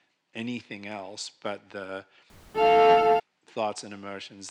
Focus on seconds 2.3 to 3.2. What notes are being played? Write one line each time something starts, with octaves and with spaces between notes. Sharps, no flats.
A4 F5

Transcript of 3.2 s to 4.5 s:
thoughts and emotions